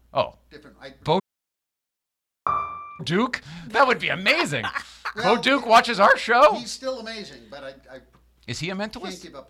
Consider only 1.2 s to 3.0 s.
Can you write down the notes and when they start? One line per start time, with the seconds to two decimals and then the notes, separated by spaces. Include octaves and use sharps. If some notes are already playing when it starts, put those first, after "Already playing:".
2.47 D6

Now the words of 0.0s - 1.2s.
Oh, different. I, Bo